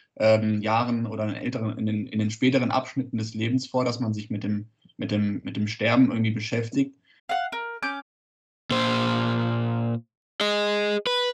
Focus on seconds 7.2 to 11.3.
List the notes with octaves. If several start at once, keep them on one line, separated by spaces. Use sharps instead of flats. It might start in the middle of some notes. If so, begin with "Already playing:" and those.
F5 F#5
A#4
C#4 D6 G6
A#2 C5
G#4 D#5
B4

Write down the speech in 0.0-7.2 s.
ähm, Jahren oder in, älteren, in, den, in den späteren Abschnitten des Lebens vor, dass man sich mit dem, mit dem, mit dem Sterben irgendwie beschäftigt.